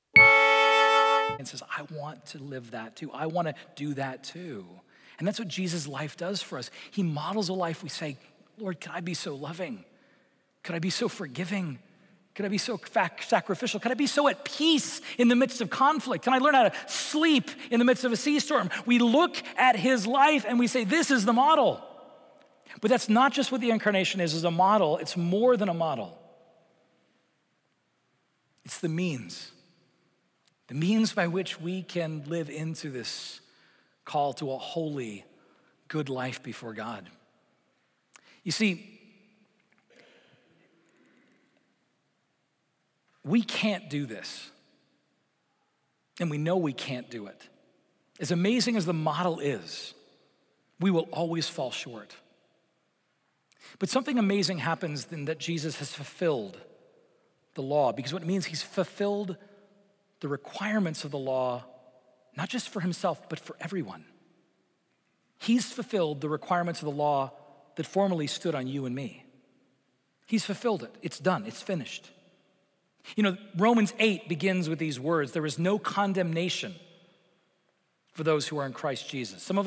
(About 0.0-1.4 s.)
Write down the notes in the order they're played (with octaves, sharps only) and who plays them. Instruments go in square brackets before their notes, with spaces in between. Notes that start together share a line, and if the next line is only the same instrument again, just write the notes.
[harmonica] C#4 A4 [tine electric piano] C#7